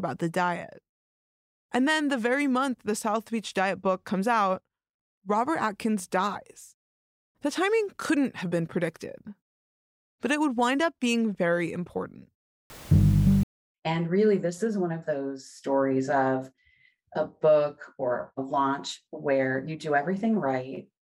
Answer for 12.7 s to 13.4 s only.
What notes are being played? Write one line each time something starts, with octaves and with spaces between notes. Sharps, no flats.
G1 G2 D3 D#3
G3